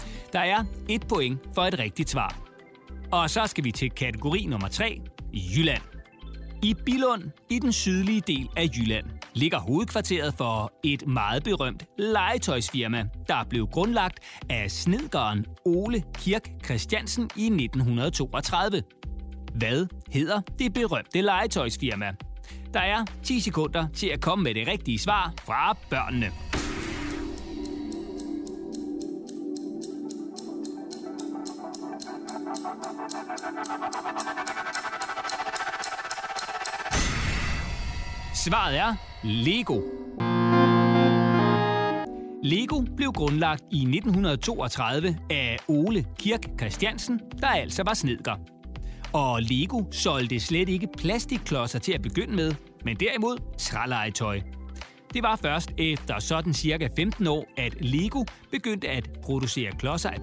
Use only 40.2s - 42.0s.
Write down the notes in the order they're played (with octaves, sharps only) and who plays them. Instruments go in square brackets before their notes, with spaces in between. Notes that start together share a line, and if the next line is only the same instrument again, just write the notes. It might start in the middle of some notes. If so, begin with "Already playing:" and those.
Already playing: [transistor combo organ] A#2 F3
C4 F4
C4 F4
F4
D#4 G#4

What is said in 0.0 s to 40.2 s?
Der er et point for et rigtigt svar. Og så skal vi til kategori nummer 3, Jylland. I Bilund, i den sydlige del af Jylland, ligger hovedkvarteret for et meget berømt legetøjsfirma, der blev grundlagt af snedgeren Ole Kirk Christiansen i 1932. Hvad hedder det berømte legetøjsfirma? Der er 10 sekunder til at komme med det rigtige svar fra børnene. Svaret er Lego.